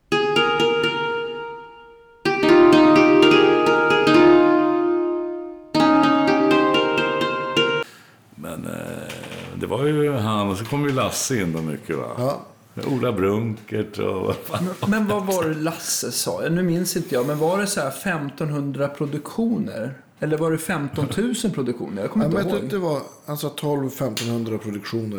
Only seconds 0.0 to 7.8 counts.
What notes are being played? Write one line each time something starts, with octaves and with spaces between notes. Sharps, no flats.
G#4
A#4
A#4
A#4
G4
D#4
F4
D#4
G4
A#4
G#4
A#4
G#4
D#4
F4
D#4
C#4
D#4
G4
C5
A#4
C5
C5
A#4